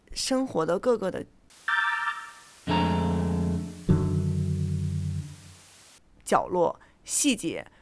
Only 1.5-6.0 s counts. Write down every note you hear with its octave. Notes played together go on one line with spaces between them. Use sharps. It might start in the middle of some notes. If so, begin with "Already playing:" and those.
A#5 D6 E6 F6 G6 A6
F2 D3 G#3 A3 D4 A#5
F#2 D3 D#3 F#3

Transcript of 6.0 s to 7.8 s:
角落、细节